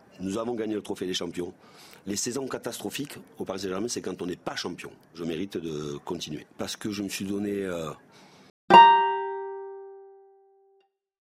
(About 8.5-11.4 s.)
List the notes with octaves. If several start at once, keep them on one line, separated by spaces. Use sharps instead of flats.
G4 A#5